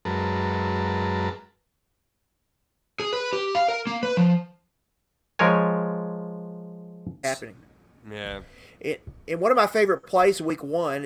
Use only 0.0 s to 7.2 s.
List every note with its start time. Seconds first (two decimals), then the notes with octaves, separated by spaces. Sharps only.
0.05 F#2 G#3 A#4 B4 A5
3.00 G#4
3.13 B4
3.33 G4
3.55 F5
3.68 A#4
3.87 A#3
4.03 B4
4.17 F3
5.39 F3 G#3 A#4 C#5 G#5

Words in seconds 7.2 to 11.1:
happening. Yeah. It and one of my favorite plays week one.